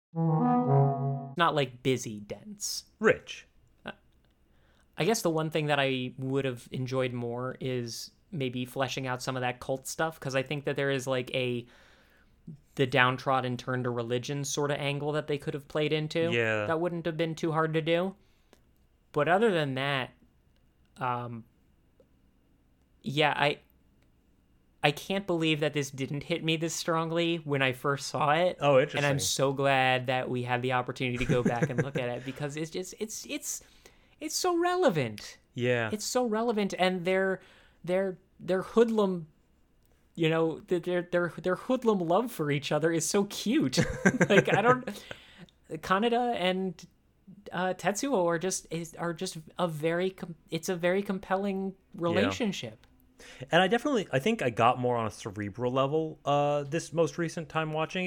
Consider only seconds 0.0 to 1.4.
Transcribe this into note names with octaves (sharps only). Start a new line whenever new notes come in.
E3
D#3
B3
C#3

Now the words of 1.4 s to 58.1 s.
not like busy dense. Rich. Uh, i guess the one thing that i would have enjoyed more is maybe fleshing out some of that cult stuff because i think that there is like a the downtrodden turn to religion sort of angle that they could have played into Yeah. that wouldn't have been too hard to do but other than that um yeah i i can't believe that this didn't hit me this strongly when i first saw it Oh, interesting. and i'm so glad that we had the opportunity to go back and look at it because it's just it's it's it's so relevant yeah. it's so relevant and their their their hoodlum you know their their their hoodlum love for each other is so cute like i don't kaneda and uh, tetsuo are just is, are just a very com- it's a very compelling relationship And I definitely, I think I got more on a cerebral level uh, this most recent time watching